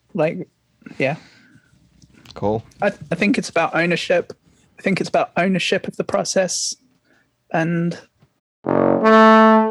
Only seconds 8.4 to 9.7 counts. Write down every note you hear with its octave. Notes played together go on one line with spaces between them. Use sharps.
F#1
A3